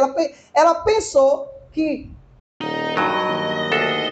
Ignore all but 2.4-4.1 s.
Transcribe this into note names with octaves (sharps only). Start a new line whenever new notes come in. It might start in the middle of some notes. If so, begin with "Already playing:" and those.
D#1 D#4
G2 F#3 D#5
D#2
D2 D4 A4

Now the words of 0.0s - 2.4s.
Ela, ela pensou que